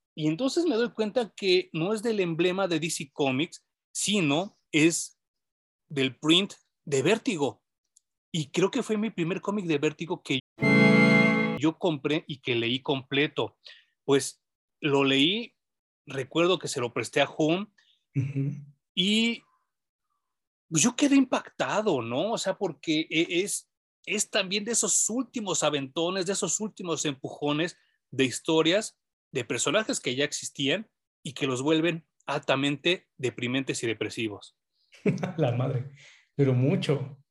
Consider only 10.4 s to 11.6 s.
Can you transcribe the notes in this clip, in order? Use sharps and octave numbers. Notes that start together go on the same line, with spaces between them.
C#3 E3 G3 A3 C#4 C7